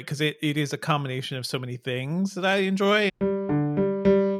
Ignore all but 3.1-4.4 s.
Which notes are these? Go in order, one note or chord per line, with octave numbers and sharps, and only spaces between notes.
G3
D3
G3
G3